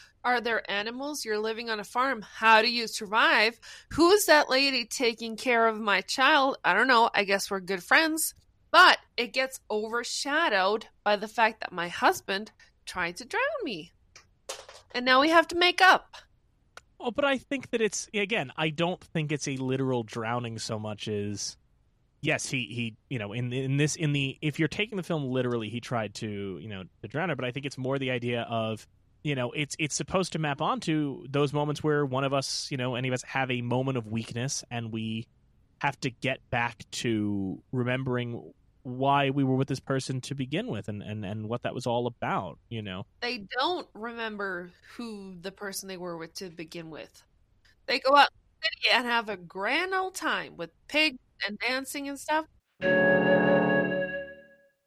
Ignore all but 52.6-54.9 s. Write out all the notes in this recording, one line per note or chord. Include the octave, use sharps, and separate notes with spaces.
D2 C#3 F#3 C#5